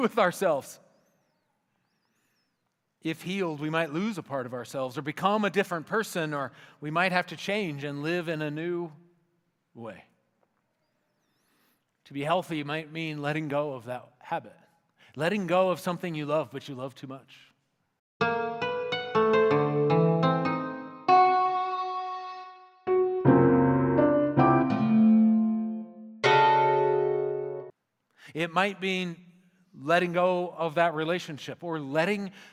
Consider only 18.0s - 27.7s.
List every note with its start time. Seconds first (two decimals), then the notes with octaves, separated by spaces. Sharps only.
18.21 A#3
18.62 B4
18.92 F#5
19.15 A3
19.33 C5
19.51 D3
19.90 E3
20.23 C4
20.45 D#4
21.08 F#4
22.87 F#4
23.25 C#2 F#2 A#3 C4 C#4
23.98 D4
24.37 C#2 C4 E4 F#5 G5 D6
24.70 F3 A3
26.24 C#3 F#4 A4 D#5